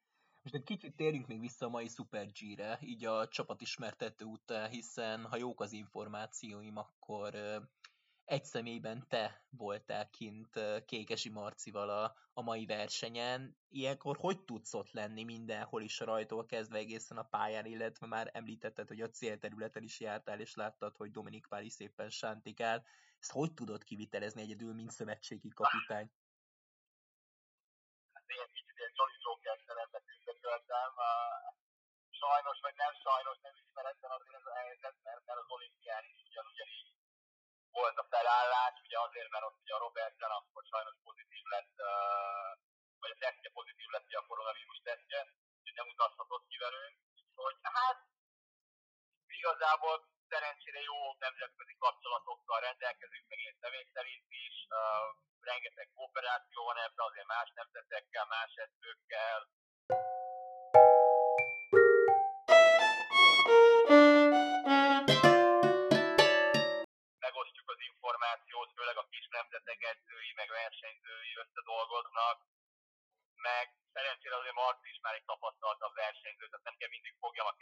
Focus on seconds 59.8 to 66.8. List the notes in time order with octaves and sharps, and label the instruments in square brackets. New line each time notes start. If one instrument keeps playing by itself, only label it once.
[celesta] C5 F#5
B4 D#5 G5 G#5
D7
G4 G#4 A#4 F6 A#6
G5
[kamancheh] E5
A5
C#6
A#4
D4
F#5
C#4
[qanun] C5 E5 C6 D6
F4 D5
F#4
E4 A5
C#5 D5 A5 B5
A#5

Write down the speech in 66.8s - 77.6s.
megosztjuk az információt, főleg a kis nemzetek edzői, meg versenyzői összedolgoznak, meg szerencsére azért Marci is már egy tapasztaltabb versenyző, tehát nem kell mindig fogjam a